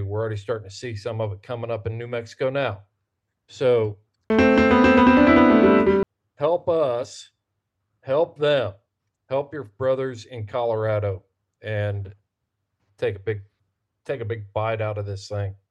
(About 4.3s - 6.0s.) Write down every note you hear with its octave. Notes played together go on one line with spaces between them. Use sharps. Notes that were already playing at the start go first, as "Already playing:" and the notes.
Already playing: A3
C4
C4
B3
C4
B3
C4
D4
E4
B3
A3
G3
G3